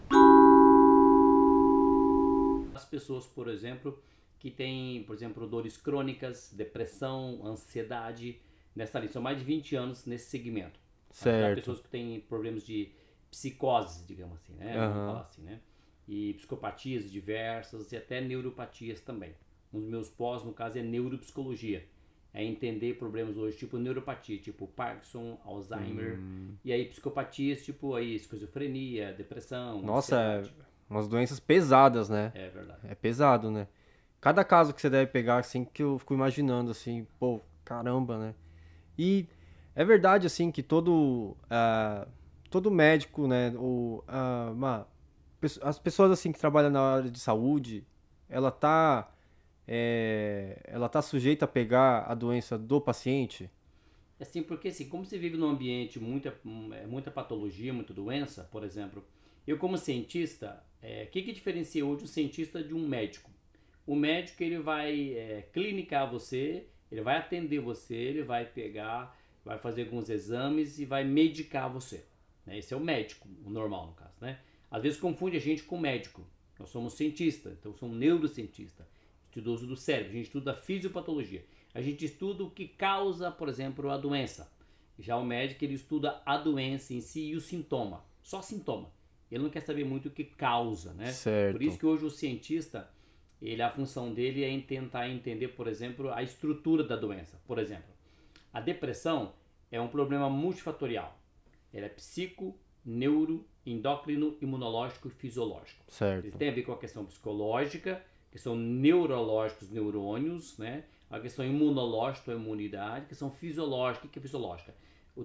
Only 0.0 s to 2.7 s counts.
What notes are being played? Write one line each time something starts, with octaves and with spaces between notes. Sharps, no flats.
C#4 E4 F#4 G4 G#5 B5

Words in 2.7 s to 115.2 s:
as pessoas, por exemplo, que tem, por exemplo, dores crônicas, depressão, ansiedade, nessa linha. São mais de 20 anos nesse segmento. Certo. pessoas que têm problemas de psicose, digamos assim, né? Uhum. Vamos falar assim, né? E psicopatias diversas e até neuropatias também. Um dos meus pós, no caso, é neuropsicologia. É entender problemas hoje, tipo neuropatia, tipo Parkinson, Alzheimer, Hum. e aí psicopatias, tipo aí esquizofrenia, depressão. Nossa, é umas doenças pesadas, né? é verdade. É pesado, né? Cada caso que você deve pegar, assim, que eu fico imaginando, assim, pô, caramba, né? E é verdade, assim, que todo, ah, todo médico, né, ou, ah, uma- as pessoas, assim, que trabalham na área de saúde, ela tá, é, ela tá sujeita a pegar a doença do paciente? Assim, porque assim, como você vive num ambiente muita, é, muita patologia, muita doença, por exemplo, eu como cientista, é, o que, que diferencia hoje um cientista de um médico? O médico ele vai é, clinicar você, ele vai atender você, ele vai pegar, vai fazer alguns exames e vai medicar você. né? Esse é o médico, o normal no caso, né? Às vezes confunde a gente com médico. Nós somos cientistas, então um neurocientista, estudioso do cérebro, a gente estuda a fisiopatologia. A gente estuda o que causa, por exemplo, a doença. Já o médico ele estuda a doença em si e o sintoma, só sintoma. Ele não quer saber muito o que causa, né? Certo. Por isso que hoje o cientista, ele a função dele é tentar entender, por exemplo, a estrutura da doença. Por exemplo, a depressão é um problema multifatorial. Ela é psico, neuro, endócrino, imunológico e fisiológico. Ele Certo. tem a ver com a questão psicológica, questão neurológica, os neurônios, né? A questão imunológica, a imunidade, a questão fisiológica, que é fisiológica? O